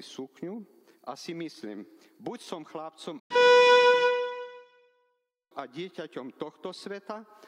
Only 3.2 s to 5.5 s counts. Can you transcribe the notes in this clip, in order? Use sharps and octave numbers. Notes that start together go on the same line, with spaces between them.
B4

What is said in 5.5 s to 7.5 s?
a dieťaťom tohto sveta,